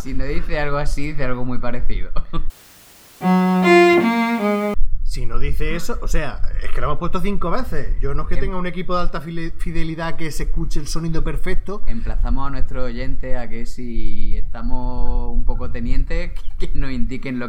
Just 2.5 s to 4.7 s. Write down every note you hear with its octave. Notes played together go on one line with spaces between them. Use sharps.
F#3
F4
A#3
G#3